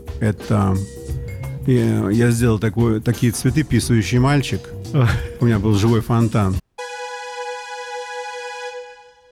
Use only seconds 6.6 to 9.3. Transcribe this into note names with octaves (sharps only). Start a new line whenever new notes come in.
B4 G#5